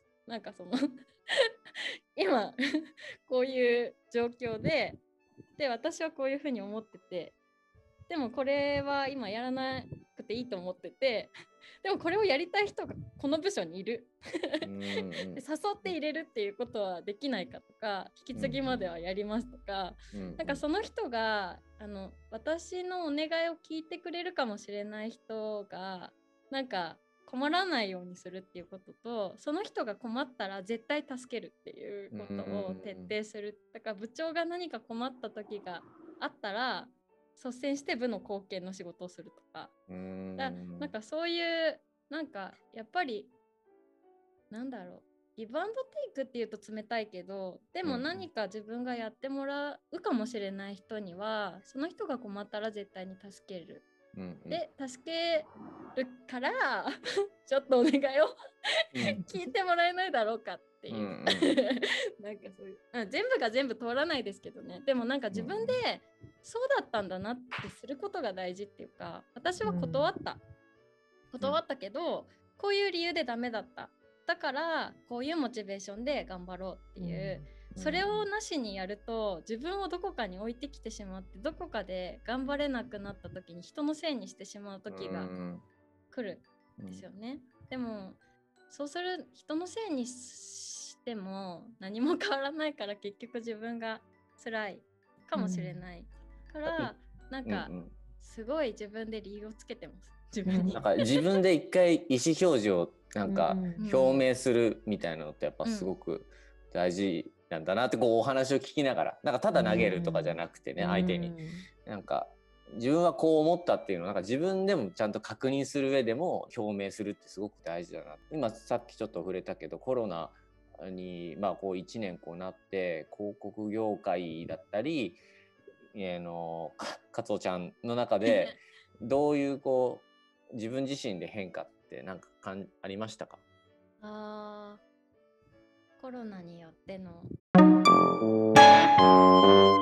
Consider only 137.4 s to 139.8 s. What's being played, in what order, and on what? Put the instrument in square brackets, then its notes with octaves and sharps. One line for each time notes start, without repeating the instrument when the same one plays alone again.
[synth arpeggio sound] F#3 D#4
[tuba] F1 [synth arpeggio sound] D6
[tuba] A2
[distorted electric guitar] D4 E4 [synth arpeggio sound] A4 D5 [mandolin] G#5
[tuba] F#2 [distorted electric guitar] C6
[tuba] G2